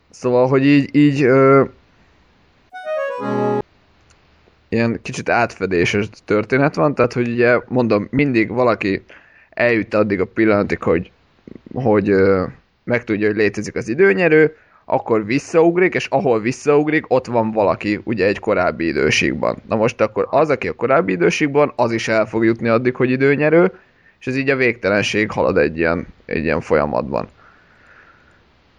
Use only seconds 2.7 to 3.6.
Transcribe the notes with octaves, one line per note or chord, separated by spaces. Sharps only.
F#5
D#5
C#5
B4
B2 G#3 C#4 G#4